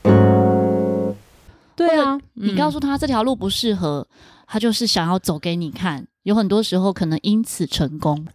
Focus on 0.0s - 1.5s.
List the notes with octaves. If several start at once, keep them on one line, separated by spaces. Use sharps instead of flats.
G#2 F#3 A3 C#4 F#4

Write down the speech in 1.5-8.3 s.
对啊，你告诉他这条路不适合，嗯、他就是想要走给你看。有很多时候可能因此成功。